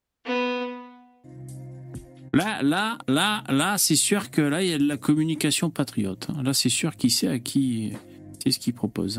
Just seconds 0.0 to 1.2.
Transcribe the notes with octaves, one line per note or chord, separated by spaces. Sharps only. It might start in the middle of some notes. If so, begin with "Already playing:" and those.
B3